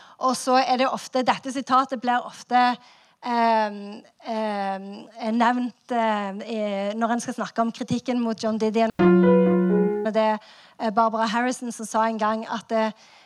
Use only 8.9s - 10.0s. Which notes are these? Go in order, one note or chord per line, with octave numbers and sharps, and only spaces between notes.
F#3 F4
B4
F4
G#3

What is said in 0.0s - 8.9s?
og så er det ofte Dette sitatet blir ofte nevnt uh, når en skal snakke om kritikken mot John Didion.